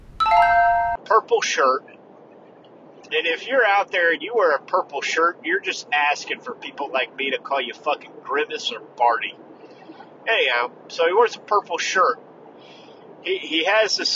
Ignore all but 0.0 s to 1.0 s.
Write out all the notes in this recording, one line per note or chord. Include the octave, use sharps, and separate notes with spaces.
E6
A5
F5
A#5
G6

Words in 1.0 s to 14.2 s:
purple shirt. And if you're out there and you wear a purple shirt, you're just asking for people like me to call you fucking Grimace or Barney. Anyhow, so he wears a purple shirt. He, he has this